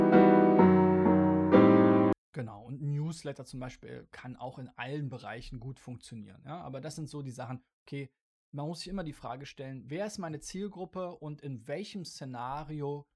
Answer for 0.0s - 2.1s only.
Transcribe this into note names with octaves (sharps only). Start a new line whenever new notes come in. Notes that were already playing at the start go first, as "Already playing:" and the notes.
Already playing: E3 G3 B3 D#4 F#4
E3 G3 B3 D#4 F#4
F#2 D#3 F#3
F#2 D#3 F#3
A2 G3 C4 D#4 G4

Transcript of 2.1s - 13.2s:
genau. Und Newsletter zum Beispiel kann auch in allen Bereichen gut funktionieren. Ja? Aber das sind so die Sachen, okay, man muss sich immer die Frage stellen, wer ist meine Zielgruppe und in welchem Szenario